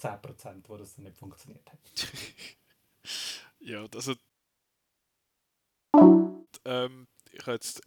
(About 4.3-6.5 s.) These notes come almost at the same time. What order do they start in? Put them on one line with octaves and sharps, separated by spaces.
D4 E4 F#3